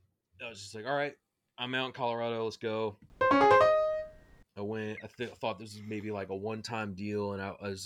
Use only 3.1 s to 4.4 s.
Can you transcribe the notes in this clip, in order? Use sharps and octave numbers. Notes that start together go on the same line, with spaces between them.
C5
C#4
G#4
C5
D#5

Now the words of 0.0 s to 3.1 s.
I was just like, all right, I'm out in Colorado. Let's go.